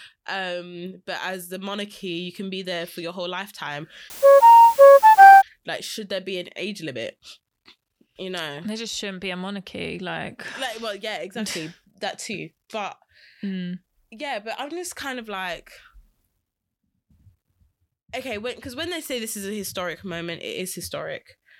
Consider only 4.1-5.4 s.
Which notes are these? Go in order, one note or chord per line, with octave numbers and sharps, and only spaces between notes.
C#5
A#5
C#5
A5
G5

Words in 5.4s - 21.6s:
Like, should there be an age limit? You know, There just shouldn't be a monarchy. Like, like well, yeah, exactly that too. But mm, yeah, but I'm just kind of like, okay, when because when they say this is a historic moment, it is historic.